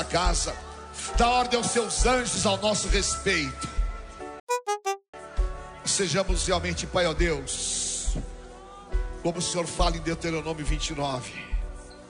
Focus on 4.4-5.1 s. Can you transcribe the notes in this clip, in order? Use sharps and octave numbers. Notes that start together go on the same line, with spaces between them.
B4
G#4
G4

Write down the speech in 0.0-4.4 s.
casa. Dá ordem aos seus anjos ao nosso respeito.